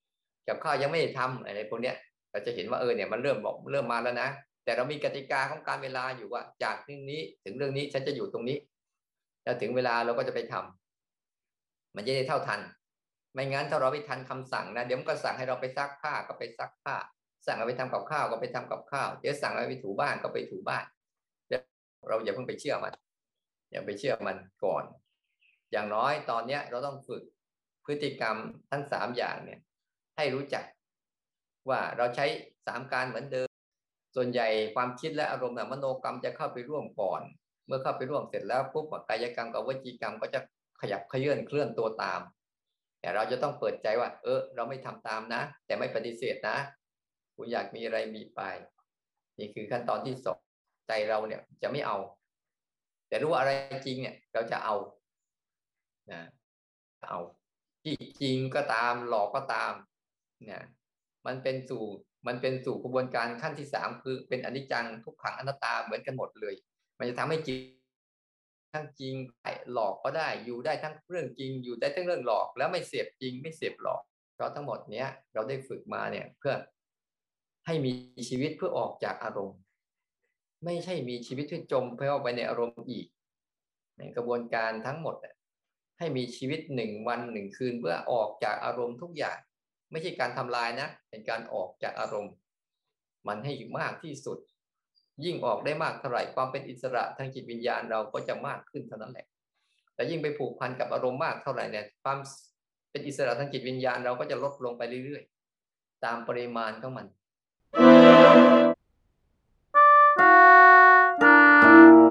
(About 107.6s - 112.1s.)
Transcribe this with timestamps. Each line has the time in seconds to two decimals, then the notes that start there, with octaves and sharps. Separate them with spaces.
107.76 E3 B3 D4 C5 D5 E5
109.75 D5
110.19 F#4 F5
111.21 D4 A#4
111.62 A#2 E4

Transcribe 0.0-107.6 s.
กับข้าวยังไม่ได้ทำอะไรพวกเนี้ยเราจะเห็นว่าเออเนี่ยมันเริ่มบอกเริ่มมาแล้วนะแต่เรามีกติกาของการเวลาอยู่ว่า จากเรื่องนี้ถึงเรื่องนี้ฉันจะอยู่ตรงนี้แล้วถึงเวลาเราก็จะไปทำมันจะได้เท่าทันไม่งั้นถ้าเราไปทันคำสั่งนะเดี๋ยวมันก็สั่งให้เราไปซักผ้าก็ไปซักผ้าสั่งเราไปทำกับข้าวก็ไปทำกับข้าว เดี๋ยวสั่งเราไปถูบ้านก็ไปถูบ้านเราอย่าเพิ่งไปเชื่อมันอย่าไปเชื่อมันก่อนอย่างน้อยตอนเนี้ยเราต้องฝึกพฤติกรรมทั้งสามอย่างเนี่ยให้รู้จักว่าเราใช้สามการเหมือนเดิมส่วนใหญ่ความคิดและอารมณ์มโนกรรมจะเข้าไปร่วมก่อนเมื่อเข้าไปร่วมเสร็จแล้วปุ๊บกายกรรมกับวจีกรรมก็จะขยับเคลื่อนเคลื่อนตัวตามแต่เราจะต้องเปิดใจว่า เออ เราไม่ทำตามนะ แต่ไม่ปฏิเสธนะคุณอยากมีอะไรมีไปนี่คือขั้นตอนที่สองใจเราเนี่ยจะไม่เอาแต่รู้ว่าอะไรจริงเนี่ยเราจะเอานะเอาที่จริงก็ตามหลอกก็ตามเนี่ยมันเป็นสู่มันเป็นสู่กระบวนการขั้นที่สามคือเป็นอนิจจังทุกขังอนัตตาเหมือนกันหมดเลยมันจะทำให้จริงทั้งจริงหลอกก็ได้อยู่ได้ทั้งเรื่องจริง อยู่ได้ทั้งเรื่องหลอก แล้วไม่เสียบจริงไม่เสียบหลอกเพราะทั้งหมดเนี้ยเราได้ฝึกมาเนี่ยเพื่อให้มีชีวิตเพื่อออกจากอารมณ์ไม่ใช่มีชีวิตที่จมเข้าไปในอารมณ์อีกในกระบวนการทั้งหมดให้มีชีวิตหนึ่งวันหนึ่งคืน เพื่อออกจากอารมณ์ทุกอย่างไม่ใช่การทำลายนะ เป็นการออกจากอารมณ์มันให้มากที่สุดยิ่งออกได้มากเท่าไหร่ความเป็นอิสระทางจิตวิญญาณเราก็จะมากขึ้นเท่านั้นแหละแต่ยิ่งไปผูกพันกับอารมณ์มากเท่าไหร่เนี่ยความเป็นอิสระทางจิตวิญญาณเราก็จะลดลงไปเรื่อยๆ ตามปริมาณของมัน